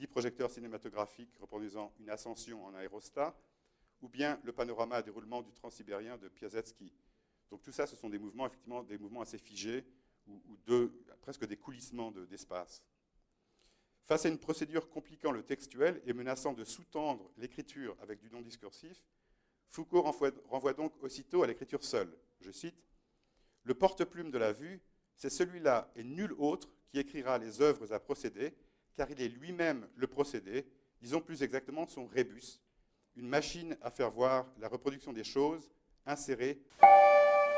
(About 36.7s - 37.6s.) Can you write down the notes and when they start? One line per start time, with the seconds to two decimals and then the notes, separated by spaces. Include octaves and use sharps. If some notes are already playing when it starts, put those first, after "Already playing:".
36.83 D5 G5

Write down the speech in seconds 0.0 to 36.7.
dix projecteurs cinématographiques reproduisant une ascension en aérostat, ou bien le panorama à déroulement du transsibérien de Piasecki. Donc tout ça, ce sont des mouvements, effectivement, des mouvements assez figés, ou, presque des coulissements d'espace. Face à une procédure compliquant le textuel et menaçant de sous-tendre l'écriture avec du non-discursif, Foucault renvoie donc aussitôt à l'écriture seule. Je cite Le porte-plume de la vue, c'est celui-là et nul autre qui écrira les œuvres à procéder, car il est lui-même le procédé, disons plus exactement son rébus, une machine à faire voir la reproduction des choses insérée